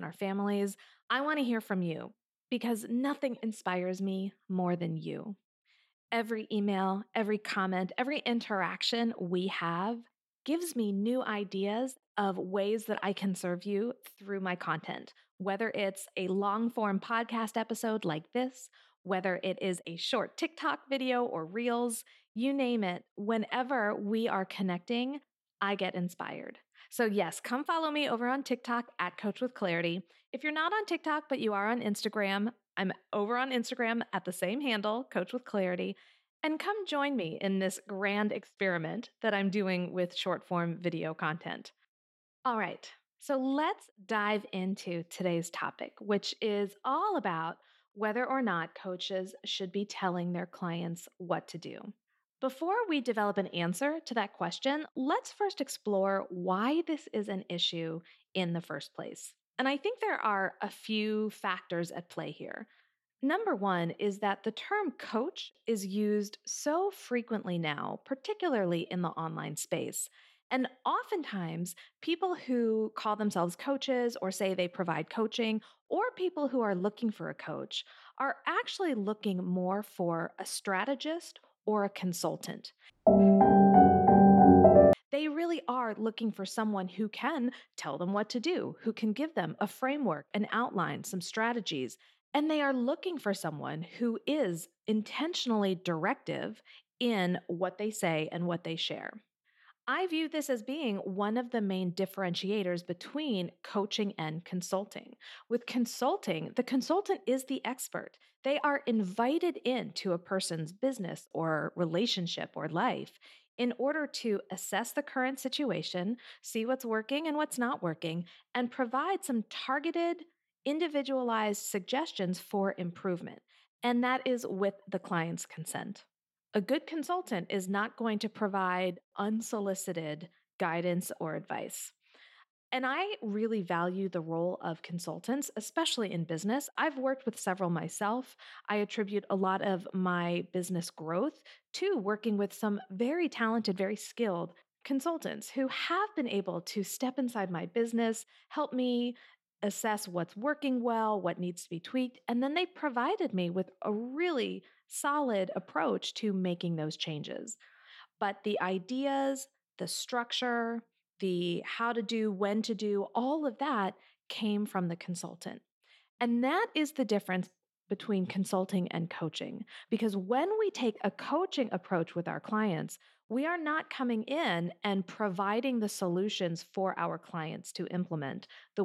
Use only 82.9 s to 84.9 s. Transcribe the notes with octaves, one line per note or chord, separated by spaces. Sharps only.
G3 E5
G3 G5
F#2 F#5
G3 G5
F#5
F#2 G5
E5
D5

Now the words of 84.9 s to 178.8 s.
They really are looking for someone who can tell them what to do, who can give them a framework, an outline, some strategies. And they are looking for someone who is intentionally directive in what they say and what they share. I view this as being one of the main differentiators between coaching and consulting. With consulting, the consultant is the expert. They are invited into a person's business or relationship or life in order to assess the current situation, see what's working and what's not working, and provide some targeted, individualized suggestions for improvement. And that is with the client's consent. A good consultant is not going to provide unsolicited guidance or advice. And I really value the role of consultants, especially in business. I've worked with several myself. I attribute a lot of my business growth to working with some very talented, very skilled consultants who have been able to step inside my business, help me assess what's working well, what needs to be tweaked, and then they provided me with a really solid approach to making those changes. But the ideas, the structure, the how to do, when to do, all of that came from the consultant. And that is the difference between consulting and coaching. Because when we take a coaching approach with our clients, we are not coming in and providing the solutions for our clients to implement the